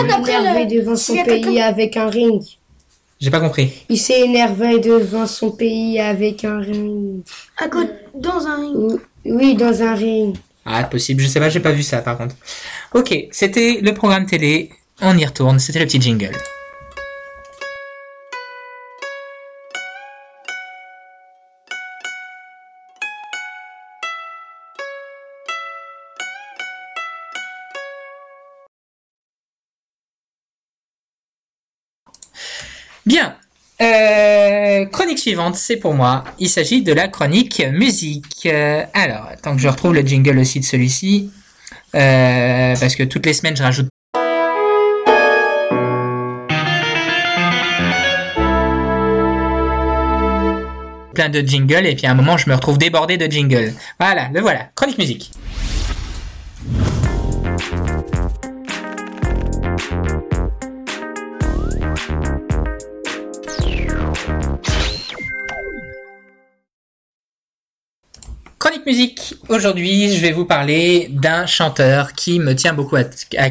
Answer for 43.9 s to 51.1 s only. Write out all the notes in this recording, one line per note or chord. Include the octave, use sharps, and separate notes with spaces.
B3 E4
G#4
A#3 F#4 A4 D5 D#5 G#5
B2
D#3
F4
A#4
E4
F4
F5
F3
B3
F4
F2
F#5
C#5
C2 E4 A4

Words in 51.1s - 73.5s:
plein de jingles et puis à un moment je me retrouve débordé de jingles. Voilà, le voilà. Chronique musique. Chronique musique. Aujourd'hui, je vais vous parler d'un chanteur qui me tient beaucoup à,